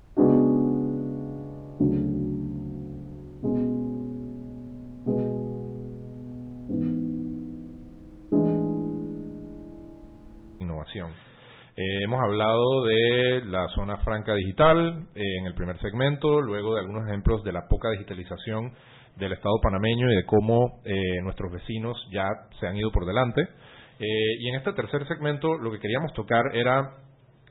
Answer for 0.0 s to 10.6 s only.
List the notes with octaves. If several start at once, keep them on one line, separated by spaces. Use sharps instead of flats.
C#3 G#3 B3 D4 F#4
D2 C#3 F#3 A3 D4
B2 G#3 C#4
B2 G#3 B3
G#2 E3 B3
A2 E3 G#3 D4